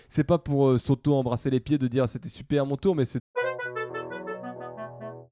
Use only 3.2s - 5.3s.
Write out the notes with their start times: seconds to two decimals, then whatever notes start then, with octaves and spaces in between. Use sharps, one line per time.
3.36 B4
3.43 B2 C5
3.59 B4
3.65 B2
3.76 A4
3.88 E2
3.93 A4
4.10 F#3 B4
4.27 A4
4.32 B2
4.44 B3
4.55 E2 B3
4.77 B2 A3
4.99 E2 A3